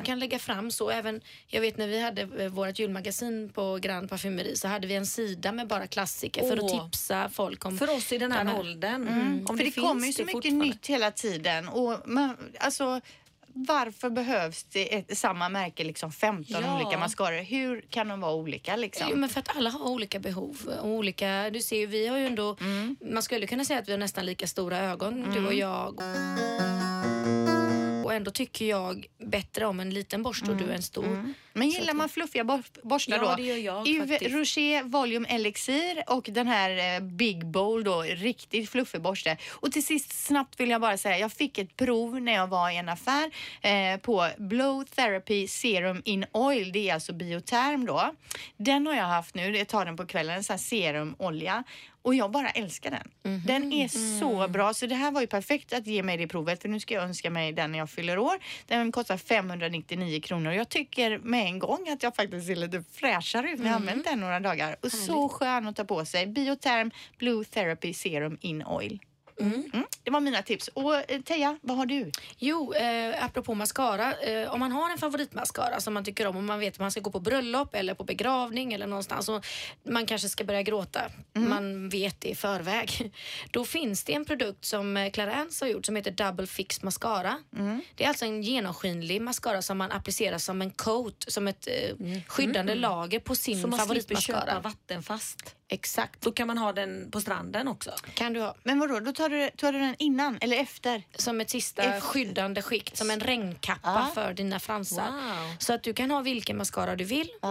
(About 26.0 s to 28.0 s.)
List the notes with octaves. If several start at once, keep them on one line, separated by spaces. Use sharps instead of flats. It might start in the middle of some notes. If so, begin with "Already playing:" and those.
Already playing: F#3
C#4
A#3
F#3
F#4
A#2
A#2
E4
A#2